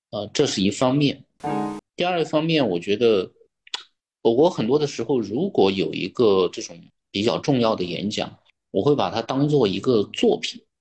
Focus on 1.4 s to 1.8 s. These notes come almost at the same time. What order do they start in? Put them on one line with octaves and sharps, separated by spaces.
D3 D#4 G#3